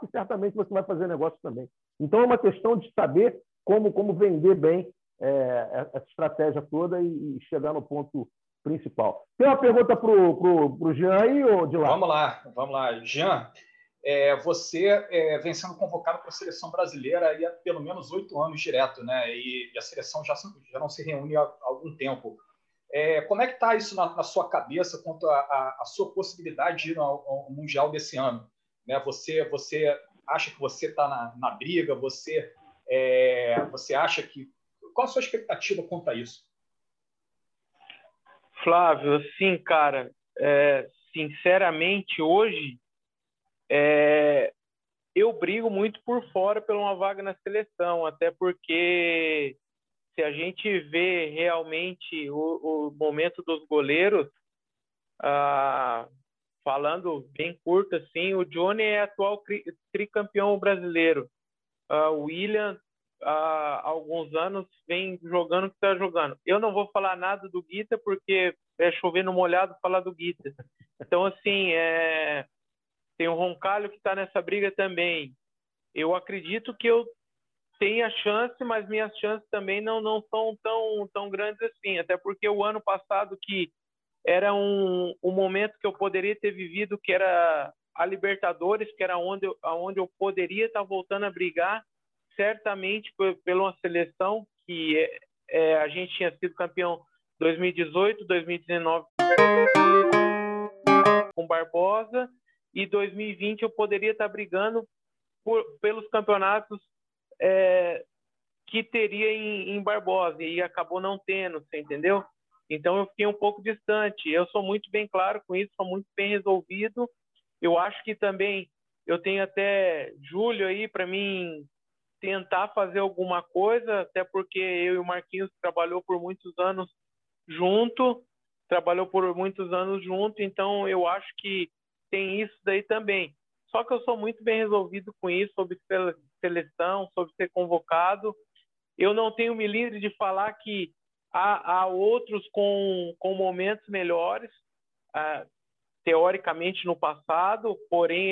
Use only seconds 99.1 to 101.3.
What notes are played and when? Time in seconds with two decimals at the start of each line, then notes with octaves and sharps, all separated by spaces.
99.19 F4
99.30 C5
99.38 G#3 A#4
99.47 G#4
99.56 A#4
99.66 C5
99.75 G3 D#4
99.84 F4
99.93 G4
100.03 F4
100.12 G#3
100.87 G3 C#4
101.05 G#3